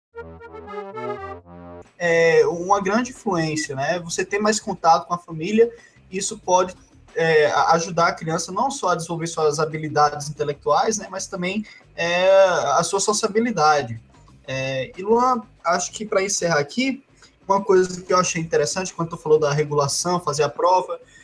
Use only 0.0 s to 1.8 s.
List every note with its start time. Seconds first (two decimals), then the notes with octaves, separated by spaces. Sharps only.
0.15 E2 A#4
0.41 E2 A#4
0.53 A4
0.66 G3 G#4
0.91 B2 A4
1.05 G#4
1.17 F2 G4
1.42 F2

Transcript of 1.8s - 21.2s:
é, uma grande influência, né? Você tem mais contato com a família, isso pode é, ajudar a criança não só a desenvolver suas habilidades intelectuais, né, mas também é, a sua sociabilidade. É, e Luan, acho que para encerrar aqui, uma coisa que eu achei interessante quando tu falou da regulação, fazer a prova,